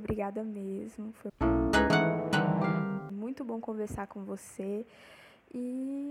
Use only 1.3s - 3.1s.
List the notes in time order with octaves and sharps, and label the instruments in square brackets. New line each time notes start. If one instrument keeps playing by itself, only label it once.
[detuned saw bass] B1 [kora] A2 A#3 A4 [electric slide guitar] C#4
[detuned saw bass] C#2 [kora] G#2 [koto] D#4 G#4 B4
[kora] G#2 A3 B3 [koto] D#3 F#5 [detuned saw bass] E3
[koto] D3 D#3 B4 [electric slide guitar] G3 A#4 [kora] C4
[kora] G4 F5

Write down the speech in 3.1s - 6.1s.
muito bom conversar com você. E